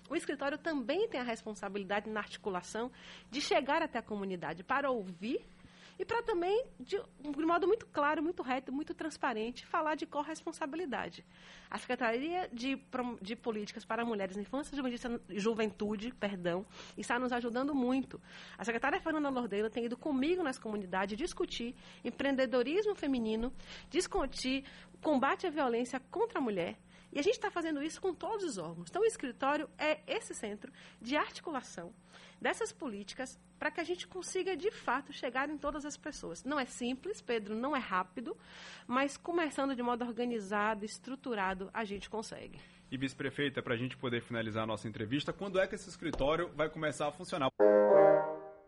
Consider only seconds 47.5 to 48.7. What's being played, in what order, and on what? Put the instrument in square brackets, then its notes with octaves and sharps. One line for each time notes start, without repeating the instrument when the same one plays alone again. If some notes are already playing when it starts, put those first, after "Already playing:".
[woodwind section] G#2
D#3 G3